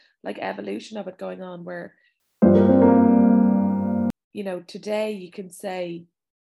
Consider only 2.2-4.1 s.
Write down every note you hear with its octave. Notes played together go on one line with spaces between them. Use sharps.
G2 F3 C5
A#4
C4
A#3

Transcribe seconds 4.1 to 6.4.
you know, today you can say,